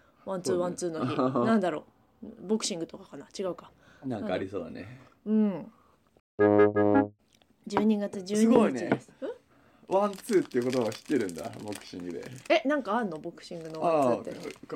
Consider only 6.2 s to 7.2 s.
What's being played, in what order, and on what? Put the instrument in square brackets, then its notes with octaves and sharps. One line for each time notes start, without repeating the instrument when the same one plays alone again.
[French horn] G#2 [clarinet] G#4
[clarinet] G#4
[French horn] G#2 [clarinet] G#4
[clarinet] C#4